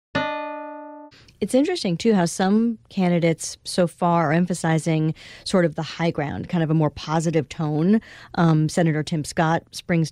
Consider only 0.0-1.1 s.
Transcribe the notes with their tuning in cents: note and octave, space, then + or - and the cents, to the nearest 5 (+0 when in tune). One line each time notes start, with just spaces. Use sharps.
D4 +0 D#5 -20